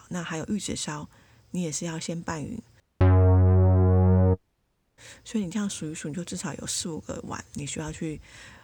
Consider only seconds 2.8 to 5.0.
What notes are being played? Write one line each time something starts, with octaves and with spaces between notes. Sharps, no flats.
F#2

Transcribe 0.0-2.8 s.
那还有玉子烧，你也是要先拌匀，